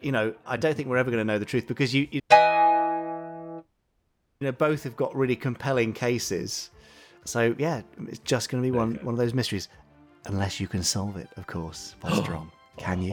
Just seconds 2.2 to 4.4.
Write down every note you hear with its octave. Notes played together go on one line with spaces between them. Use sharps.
E3 B4 D#5 G#5